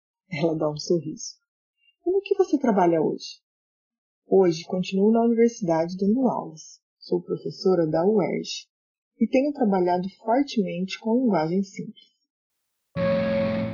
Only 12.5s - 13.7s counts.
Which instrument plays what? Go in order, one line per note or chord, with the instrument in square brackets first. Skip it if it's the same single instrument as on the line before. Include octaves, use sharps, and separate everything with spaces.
[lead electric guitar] F2 A2 [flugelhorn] C#5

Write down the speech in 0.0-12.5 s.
Ela dá um sorriso. E no que você trabalha hoje? Hoje continuo na universidade dando aulas. Sou professora da UERJ e tenho trabalhado fortemente com linguagem simples.